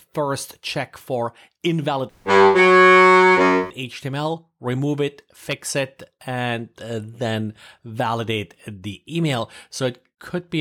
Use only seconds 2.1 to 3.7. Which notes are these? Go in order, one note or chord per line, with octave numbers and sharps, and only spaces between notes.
G2
F#3
F#2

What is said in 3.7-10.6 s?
HTML, remove it, fix it, and uh, then validate the email. So it could be